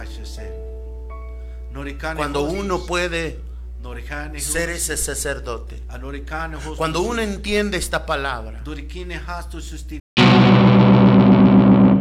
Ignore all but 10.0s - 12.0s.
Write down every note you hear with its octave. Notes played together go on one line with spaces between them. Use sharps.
C2 B2